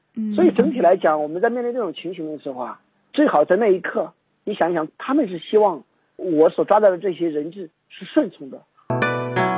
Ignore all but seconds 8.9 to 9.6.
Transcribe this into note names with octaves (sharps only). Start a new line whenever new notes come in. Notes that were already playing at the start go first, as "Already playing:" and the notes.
Already playing: B2 A3 E4
B4 D5
F#3 C#4 E4